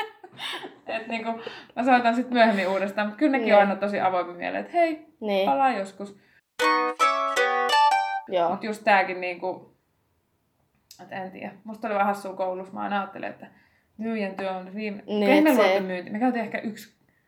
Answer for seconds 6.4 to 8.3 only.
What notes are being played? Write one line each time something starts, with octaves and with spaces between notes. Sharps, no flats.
B3 D#4 C#6
C#4 C#5 E5 D6
B3 G4 C#5
D5 A5
G5